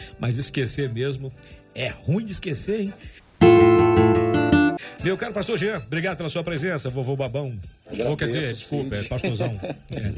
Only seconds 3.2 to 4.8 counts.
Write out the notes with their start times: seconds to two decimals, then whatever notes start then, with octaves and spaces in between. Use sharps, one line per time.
3.41 A2 F4 A4
3.60 A2
3.79 A2
3.96 A2
4.15 A2
4.34 D4
4.52 D4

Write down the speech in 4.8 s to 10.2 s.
Meu caro pastor Jean, obrigado pela sua presença, vovô Babão. Ou quer dizer, Agradeço, desculpa, é pastorzão.